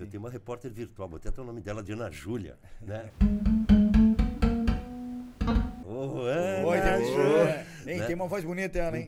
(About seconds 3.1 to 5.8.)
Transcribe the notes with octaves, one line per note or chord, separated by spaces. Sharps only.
G#3
A3
G#3
A3
B3
A#3
B3
B3
A#3
B3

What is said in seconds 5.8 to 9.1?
Ô, Ana Oi, tem, Júlia, né? tem uma voz bonita ela, hein?